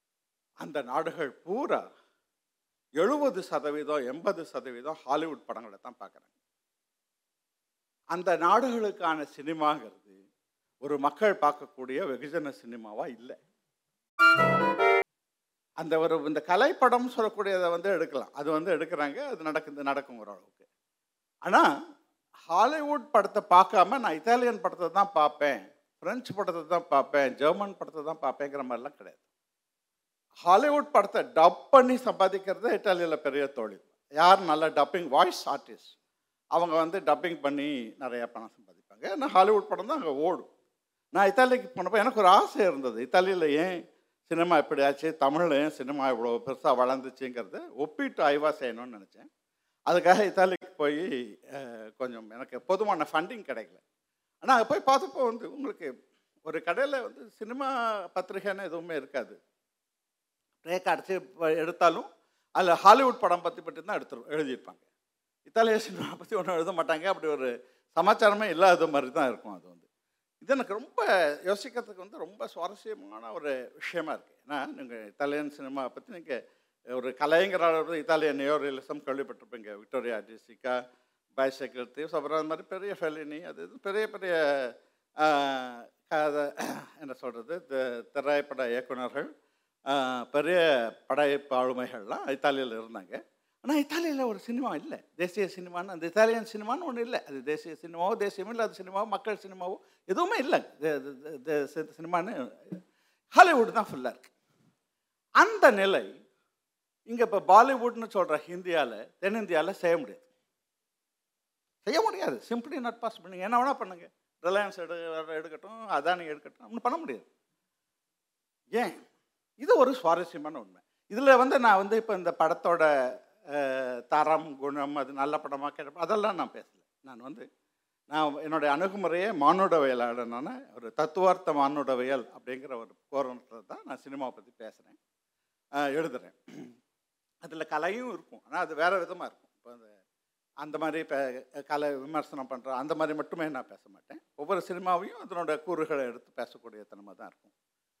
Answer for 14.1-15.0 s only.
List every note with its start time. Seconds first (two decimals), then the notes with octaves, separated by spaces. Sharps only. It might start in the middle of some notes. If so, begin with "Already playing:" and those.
14.20 E4 D6 F6
14.37 C2 G2 C#3 F#3 B4 E5
14.59 D3 F3 G3 E4 B4
14.78 G3 A4 A#4 F5